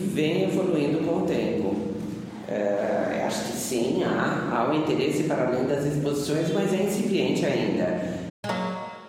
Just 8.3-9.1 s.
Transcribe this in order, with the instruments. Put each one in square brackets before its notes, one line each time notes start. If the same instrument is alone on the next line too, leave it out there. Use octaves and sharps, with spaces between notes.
[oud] G#3
[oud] F#3 [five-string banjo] A#3